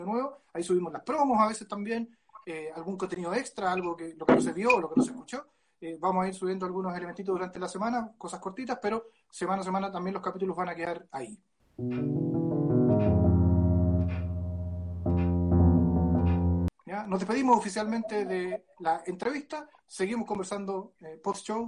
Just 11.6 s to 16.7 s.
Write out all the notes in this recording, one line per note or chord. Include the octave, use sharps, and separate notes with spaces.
B2
D3
E3
E3
D3
B2
G#2
F2
F2
F2
F2
E2
F2
E2
F2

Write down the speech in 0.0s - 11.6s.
nuevo. Ahí subimos las promos a veces también, eh, algún contenido extra, algo que lo que no se vio o lo que no se escuchó. Eh, vamos a ir subiendo algunos elementitos durante la semana, cosas cortitas, pero semana a semana también los capítulos van a quedar ahí.